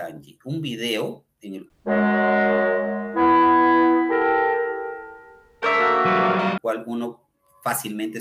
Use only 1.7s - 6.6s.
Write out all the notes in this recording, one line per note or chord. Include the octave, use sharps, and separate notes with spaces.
F#2 G#3
B3 E4
G4 A4 A#4
D3 A3 A#4 C5 C#5 E5
A#3 F#4
D2 F#3 G3 B4
G2 F5
F#4 D#5 F5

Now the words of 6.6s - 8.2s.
cual uno fácilmente